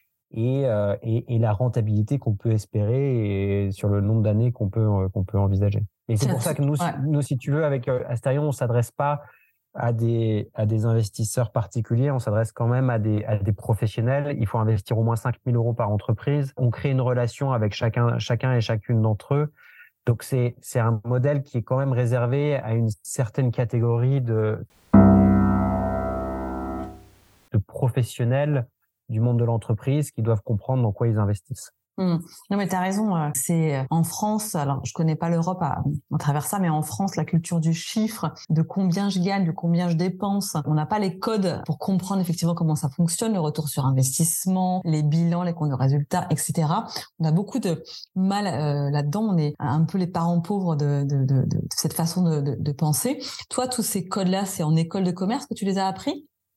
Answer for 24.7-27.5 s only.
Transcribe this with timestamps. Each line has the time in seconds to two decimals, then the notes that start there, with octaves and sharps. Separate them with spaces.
24.93 G1 C2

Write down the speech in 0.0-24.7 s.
euh, et, et, la rentabilité qu'on peut espérer et sur le nombre d'années qu'on peut, euh, qu'on peut envisager. Et c'est pour ça que nous, nous, si tu veux, avec euh, Astarion, on s'adresse pas à des, à des investisseurs particuliers, on s'adresse quand même à des, à des professionnels. Il faut investir au moins 5 000 euros par entreprise. On crée une relation avec chacun, chacun et chacune d'entre eux. Donc c'est c'est un modèle qui est quand même réservé à une certaine catégorie de,